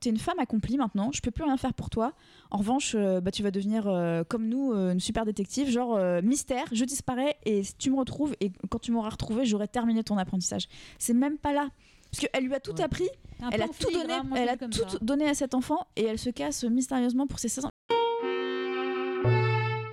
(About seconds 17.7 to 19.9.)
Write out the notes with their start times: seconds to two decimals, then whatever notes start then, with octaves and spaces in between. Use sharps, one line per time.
17.90 A#4
18.21 C4 F#4
19.25 A#2 A4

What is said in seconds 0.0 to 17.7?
tu es une femme accomplie maintenant, je peux plus rien faire pour toi. En revanche, euh, bah, tu vas devenir euh, comme nous, euh, une super détective, genre euh, mystère, je disparais et tu me retrouves, et quand tu m'auras retrouvé, j'aurai terminé ton apprentissage. C'est même pas là. Parce qu'elle lui a tout Ouais. appris, elle a tout donné, elle a tout ça. donné à cet enfant et elle se casse mystérieusement pour ses 16 ans.